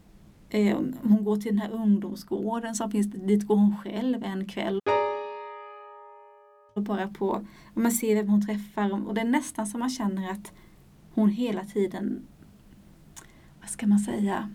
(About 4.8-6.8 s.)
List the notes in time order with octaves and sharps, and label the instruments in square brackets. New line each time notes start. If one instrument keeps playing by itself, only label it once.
[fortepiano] G#4 D5 A#5